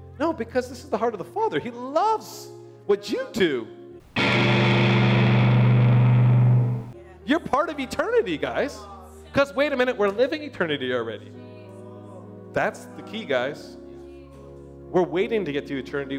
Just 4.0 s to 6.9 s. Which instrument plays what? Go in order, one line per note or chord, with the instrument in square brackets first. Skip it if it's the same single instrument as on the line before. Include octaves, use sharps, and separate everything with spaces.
[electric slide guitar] B2 G3 A3 B3 C#4 F4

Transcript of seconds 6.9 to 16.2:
You're part of eternity, guys. Because wait a minute, we're living eternity already. That's the key, guys. We're waiting to get to eternity.